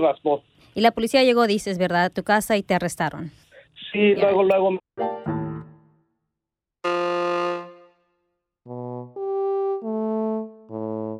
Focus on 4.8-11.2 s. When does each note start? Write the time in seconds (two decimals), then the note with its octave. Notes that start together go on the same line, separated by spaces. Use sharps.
4.97 G4 A#4 D5 F5 G5 A5
5.26 D#2 A2 A5
6.85 F3
8.67 B2
9.17 G4
9.84 A3
10.70 A2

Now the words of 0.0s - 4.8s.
raspó. Y la policía llegó, dices, ¿verdad? A tu casa y te arrestaron. Sí, luego luego me